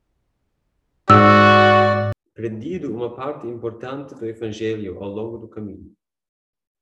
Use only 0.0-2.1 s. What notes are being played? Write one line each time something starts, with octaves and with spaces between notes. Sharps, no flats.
G#2 F#4 D5 E6